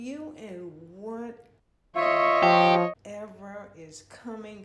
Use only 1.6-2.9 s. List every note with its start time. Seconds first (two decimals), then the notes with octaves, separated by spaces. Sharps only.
1.96 F4 C#5 D#5 E5 C#6
2.43 F3 G4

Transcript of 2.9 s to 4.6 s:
whatever is coming